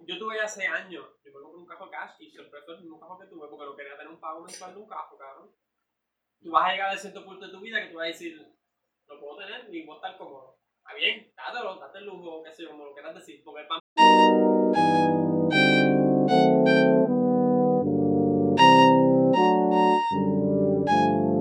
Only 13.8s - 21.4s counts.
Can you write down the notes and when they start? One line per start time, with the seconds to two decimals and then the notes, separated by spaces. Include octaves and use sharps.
13.98 G3 B3 D#4 F#4 A#4 A#5
14.74 G2 E3 G3 B3 D#4 G#5
15.51 D3 G3 C4 D#4 F#4 G5
16.28 D#3 F#3 A3 C4 F#5
16.66 G5
17.04 D#3 G3 B3
17.81 G2 D3 F#3 A#3
18.57 C3 E3 G3 C4 A#5
19.34 F#3 A3 D4 F#4 A#5
19.73 A#5
20.11 F#2 D3 G3
20.88 G2 D3 F3 A3 G#5